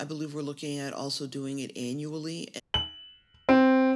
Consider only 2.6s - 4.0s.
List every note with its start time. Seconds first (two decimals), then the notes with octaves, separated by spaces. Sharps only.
2.74 F#7
3.49 C4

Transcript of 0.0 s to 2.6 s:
believe we're looking at also doing it annually,